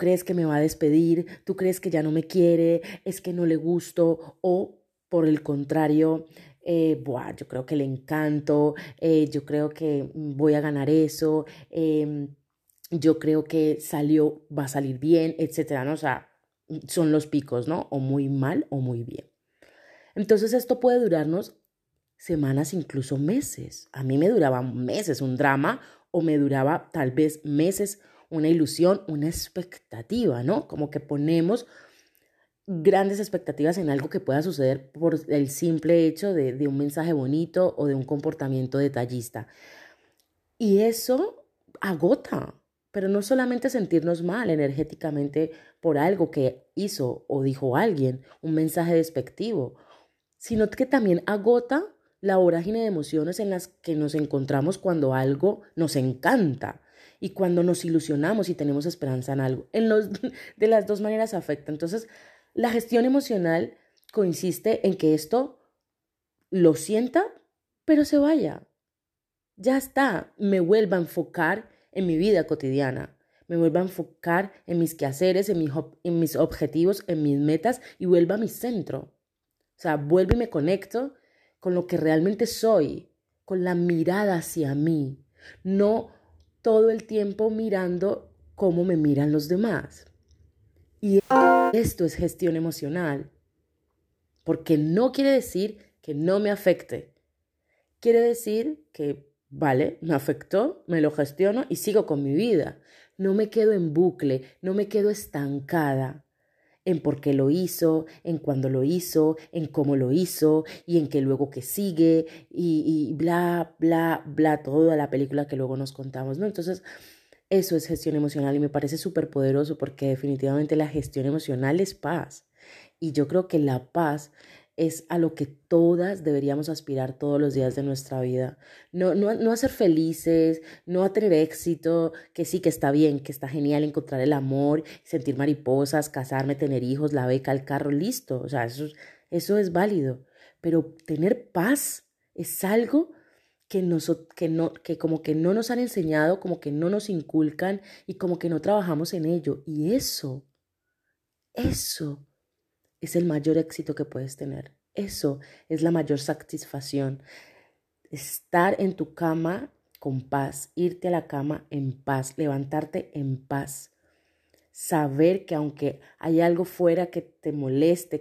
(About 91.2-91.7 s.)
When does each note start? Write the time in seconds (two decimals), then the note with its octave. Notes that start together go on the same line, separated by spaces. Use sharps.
91.30 C4
91.35 A#4
91.41 F4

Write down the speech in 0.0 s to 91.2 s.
crees que me va a despedir, tú crees que ya no me quiere, es que no le gusto o por el contrario, eh, yo creo que le encanto, eh, yo creo que voy a ganar eso, em, yo creo que salió, va a salir bien, etcétera, ¿no? O sea, son los picos, ¿no? O muy mal o muy bien. Entonces esto puede durarnos semanas, incluso meses. A mí me duraba meses un drama o me duraba tal vez meses una ilusión, una expectativa, ¿no? Como que ponemos grandes expectativas en algo que pueda suceder por el simple hecho de, de un mensaje bonito o de un comportamiento detallista. Y eso agota, pero no solamente sentirnos mal energéticamente por algo que hizo o dijo alguien, un mensaje despectivo, sino que también agota la vorágine de emociones en las que nos encontramos cuando algo nos encanta y cuando nos ilusionamos y tenemos esperanza en algo. En los, de las dos maneras afecta. Entonces, la gestión emocional consiste en que esto lo sienta, pero se vaya. Ya está, me vuelva a enfocar en mi vida cotidiana, me vuelva a enfocar en mis quehaceres, en mis, objetivos, en mis metas y vuelva a mi centro. O sea, vuelvo y me conecto con lo que realmente soy, con la mirada hacia mí, no todo el tiempo mirando cómo me miran los demás. Y